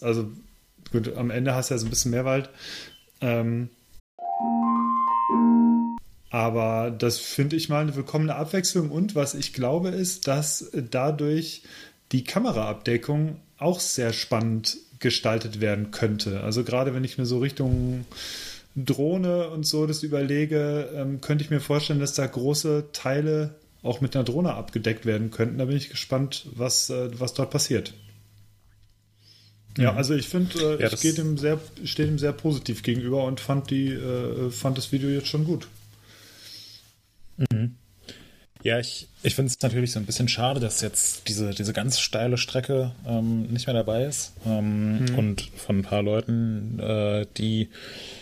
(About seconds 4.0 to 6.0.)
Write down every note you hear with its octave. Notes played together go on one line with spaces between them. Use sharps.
F5
G5
A5
A#3 D#4 G4 A#5
C6
D6
C6
C6
A#5
A#3 D#4 G4